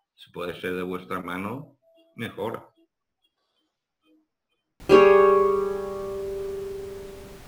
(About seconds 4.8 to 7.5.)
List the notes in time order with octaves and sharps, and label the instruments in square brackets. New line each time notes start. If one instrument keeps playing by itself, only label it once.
[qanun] G3 G#4 C#5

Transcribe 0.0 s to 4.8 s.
Si puede ser de vuestra mano, mejor.